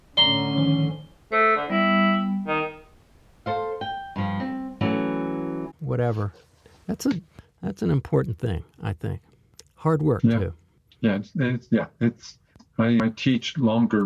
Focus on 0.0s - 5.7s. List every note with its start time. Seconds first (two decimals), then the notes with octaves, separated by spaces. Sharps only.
0.17 A2 D3 C#4 D5 A#5 C6
0.58 D#3 F3 C5
1.32 A3 C5
1.56 D3
1.70 G3 B3 E4
2.48 D#3
3.46 A4 C5 F5
3.81 G5
4.16 G2 F3
4.40 C4
4.81 E3 F#3 A3 C#4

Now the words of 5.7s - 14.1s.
whatever. That's a that's an important thing, I think. Hard work yeah. too. Yeah, it's, it's yeah, it's I, I teach longer